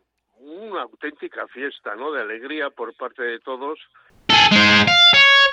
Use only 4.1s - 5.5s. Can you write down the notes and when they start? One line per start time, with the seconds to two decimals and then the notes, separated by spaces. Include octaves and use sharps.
4.30 G#4 A4
4.52 G#3 C5
4.88 F5
5.14 C#5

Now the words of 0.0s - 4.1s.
una auténtica fiesta, ¿no? De alegría por parte de todos